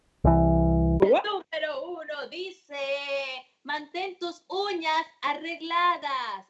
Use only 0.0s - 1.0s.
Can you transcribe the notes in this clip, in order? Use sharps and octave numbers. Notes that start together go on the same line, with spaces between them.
C2 E3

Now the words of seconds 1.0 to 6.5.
El número uno dice mantén tus uñas arregladas.